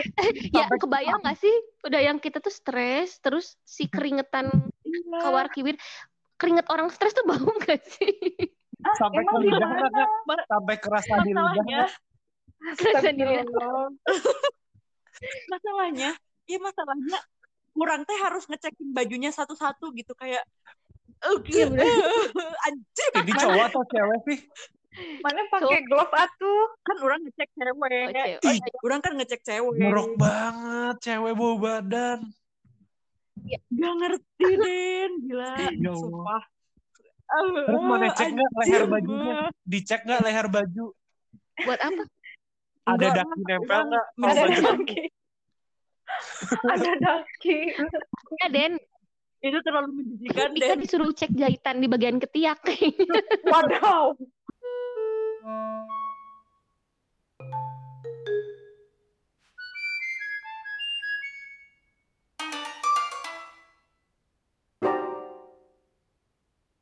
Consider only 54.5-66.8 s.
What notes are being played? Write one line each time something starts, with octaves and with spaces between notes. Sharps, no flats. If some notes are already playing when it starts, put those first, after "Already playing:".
B4
A4
A3
C#6
C3
A5
A#4
G#4
F#6
D7
C7
G#6
A5
G#6
F7
G#6
C#7
D#4
D4
A#5
D6
F5
C#5
E4
D#4 F#4 G4 C5 D5 A#5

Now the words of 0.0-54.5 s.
ya Sampai- kebayang nggak sih udah yang kita tuh stres terus si keringetan Iya. kawar kiwir keringet orang stres tuh bau nggak sih Ah, sampai ke emang lidah sampai kerasa di lidah Masalahnya, nggak? Kerasa di lidah. Astagfirullah. masalahnya, ya masalahnya kurang teh harus ngecekin bajunya satu-satu gitu kayak Oke, Iya, bener. anjir ini cowok atau cewek sih Mana pakai glove atuh? kan orang ngecek cewek. Oh, cewek. Ih, Orang kan ngecek cewek. Jorok banget cewek bau badan Gak ngerti, Den. Gila. Ya. Sumpah. Terus mana cek nggak leher bajunya? dicek nggak leher baju buat apa ada Enggak, daki nempel nggak Ada lagi. ada daki. Ya, Den. Itu terlalu menjijikan, Den. disuruh cek jahitan di bagian ketiak. Wadaw.